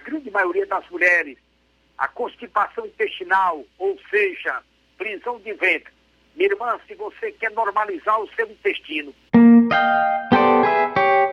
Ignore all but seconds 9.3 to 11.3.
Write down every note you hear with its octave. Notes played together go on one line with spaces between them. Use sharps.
A#3
D#5 F5 G5
B3 G4 A4 C5 D5
G#4 B4 E5
G4 C#5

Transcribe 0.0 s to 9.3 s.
grande maioria das mulheres, a constipação intestinal, ou seja, prisão de ventre. Minha irmã, se você quer normalizar o seu intestino,